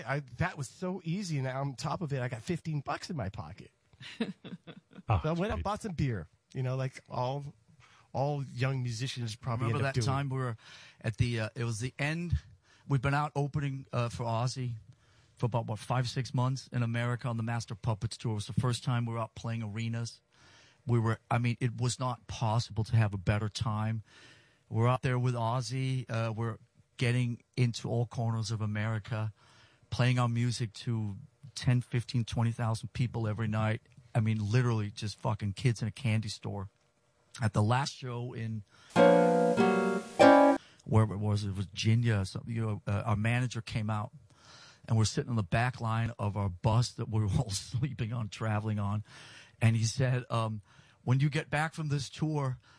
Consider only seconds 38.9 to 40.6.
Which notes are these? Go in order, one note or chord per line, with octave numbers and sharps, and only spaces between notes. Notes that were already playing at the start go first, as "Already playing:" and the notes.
F3 A#3 B3 D4 B4 C#5
F#3 G3 A#3
C#4 E4 C5 D5 D#5 G5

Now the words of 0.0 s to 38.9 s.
I, that was so easy. And on top of it, I got 15 bucks in my pocket. Oh, so I went out and bought some beer, you know, like all, all young musicians probably Remember end up that doing. time we were at the, uh, it was the end. We've been out opening, uh, for Ozzy for about, what, five, six months in America on the Master Puppets tour. It was the first time we were out playing arenas. We were, I mean, it was not possible to have a better time. We're out there with Ozzy. Uh, we're getting into all corners of America, playing our music to 10, 15, 20,000 people every night. I mean, literally just fucking kids in a candy store. At the last show in,